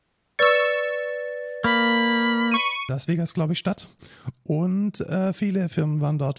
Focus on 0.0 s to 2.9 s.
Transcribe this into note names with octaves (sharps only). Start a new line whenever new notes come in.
B4 D5 C#6 E6 A6
A#3 B5
C#6 D#7